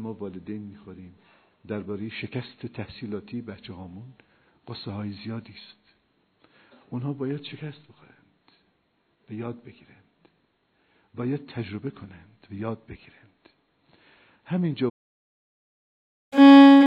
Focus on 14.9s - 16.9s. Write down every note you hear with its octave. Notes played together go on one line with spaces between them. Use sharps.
C#4